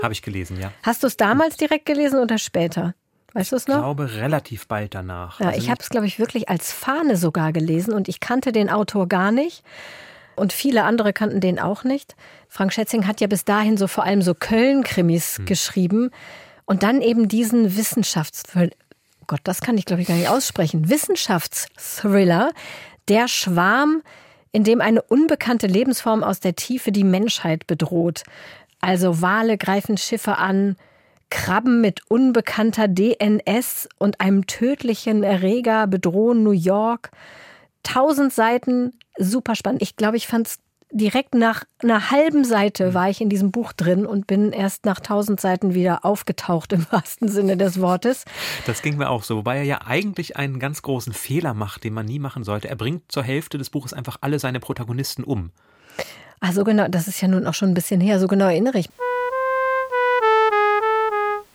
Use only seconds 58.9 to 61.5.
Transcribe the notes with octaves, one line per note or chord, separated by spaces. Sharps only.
B4
C5
B4
A4
G#4
A4
G#4